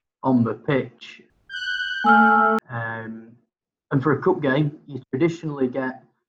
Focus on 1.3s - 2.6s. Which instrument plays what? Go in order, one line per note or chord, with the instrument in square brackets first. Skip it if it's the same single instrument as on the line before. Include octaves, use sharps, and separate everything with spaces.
[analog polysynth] F#6 G6
[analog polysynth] A3 [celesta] G#5 E6 F6